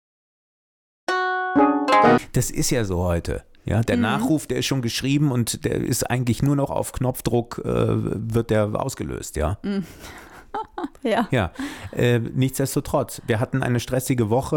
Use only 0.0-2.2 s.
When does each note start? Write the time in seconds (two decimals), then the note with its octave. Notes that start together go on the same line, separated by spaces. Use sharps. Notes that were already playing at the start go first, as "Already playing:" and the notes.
1.08 F#4
1.56 C#4 D4 G#4
1.88 G#3 C4
2.03 B2 D#3 A#3 G#4 D#5 F#5